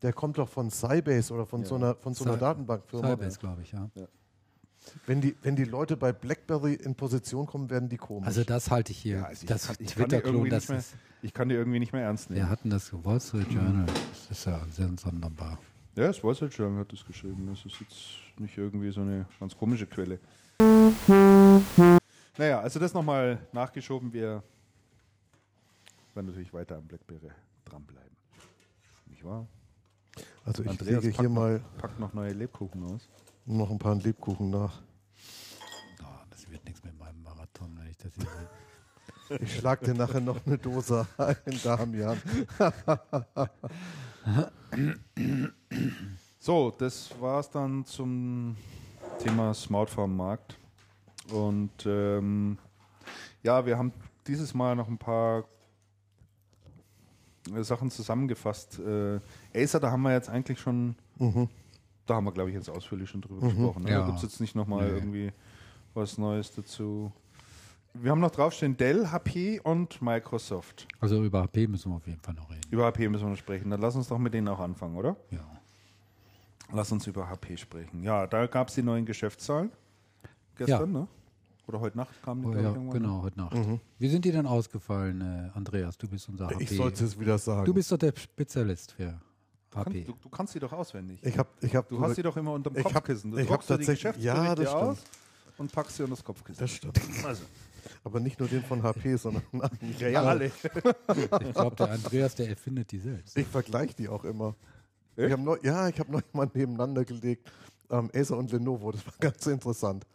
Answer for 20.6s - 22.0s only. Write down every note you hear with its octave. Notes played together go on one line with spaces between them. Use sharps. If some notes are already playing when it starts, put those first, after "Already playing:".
Already playing: A3
G3
F3